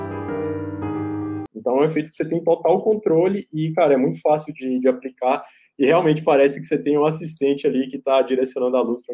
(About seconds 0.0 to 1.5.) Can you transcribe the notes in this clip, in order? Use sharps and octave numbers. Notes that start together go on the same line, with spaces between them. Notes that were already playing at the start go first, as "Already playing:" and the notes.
Already playing: G2 E3 E4 G4
G#4
G2 D#3 A#4
G#2 D#3 G#4
G4
G4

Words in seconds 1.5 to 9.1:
Então é um efeito que você tem total controle e, cara, é muito fácil de, de aplicar e realmente parece que você tem um assistente ali que está direcionando a luz para